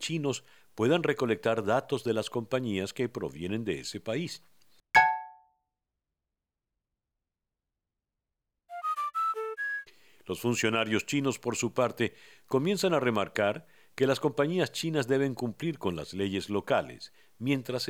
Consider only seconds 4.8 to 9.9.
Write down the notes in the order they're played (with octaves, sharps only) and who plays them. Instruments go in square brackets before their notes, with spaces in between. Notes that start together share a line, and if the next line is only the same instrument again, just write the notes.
[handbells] F#5 A5 G#6 C#7
[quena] F5
D#6
D6
E6
A4
G#6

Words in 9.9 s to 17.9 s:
Los funcionarios chinos, por su parte, comienzan a remarcar que las compañías chinas deben cumplir con las leyes locales mientras